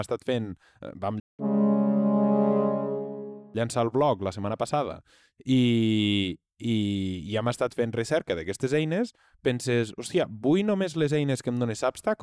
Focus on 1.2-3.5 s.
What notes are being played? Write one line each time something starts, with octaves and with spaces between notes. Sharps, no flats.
C#3 G3 G#3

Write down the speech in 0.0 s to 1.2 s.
estat fent... Eh, vam